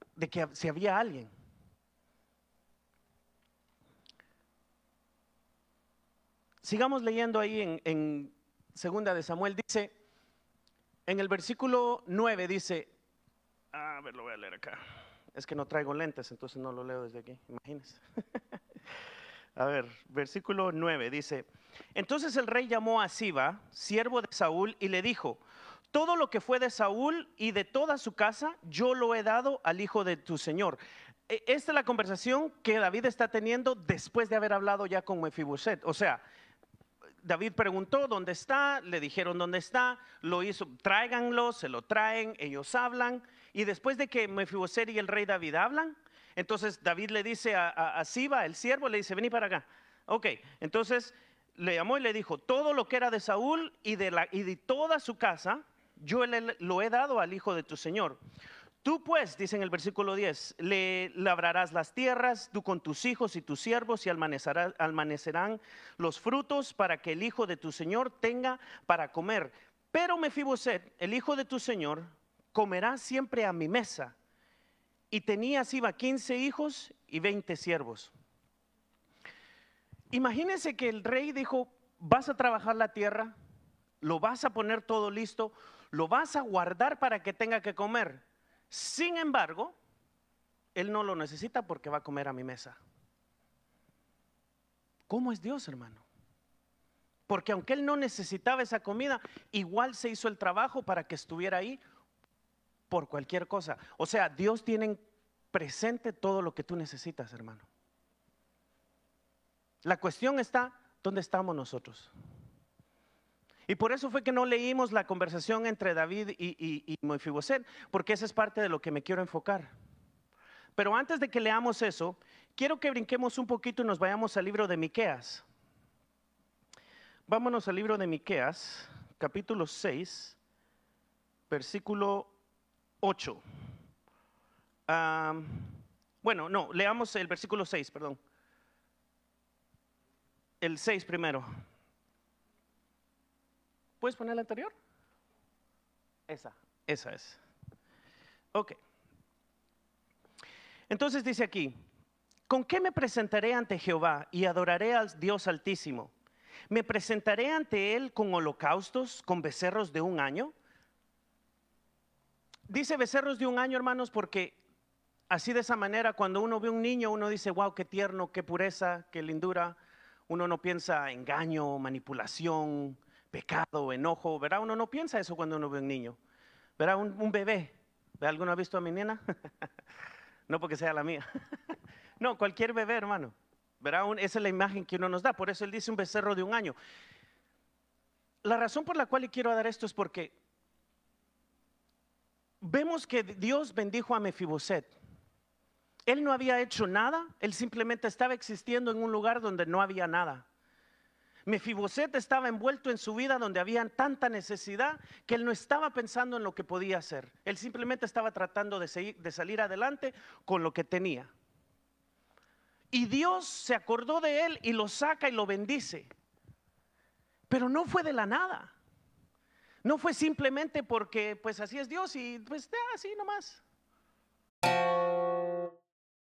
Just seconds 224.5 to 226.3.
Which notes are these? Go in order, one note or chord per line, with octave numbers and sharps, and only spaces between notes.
F3 F#4